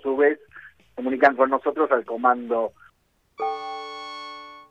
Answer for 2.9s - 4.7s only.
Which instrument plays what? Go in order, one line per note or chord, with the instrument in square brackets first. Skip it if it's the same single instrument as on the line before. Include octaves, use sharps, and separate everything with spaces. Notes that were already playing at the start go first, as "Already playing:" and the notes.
[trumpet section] D4 C#6 [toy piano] A4 G5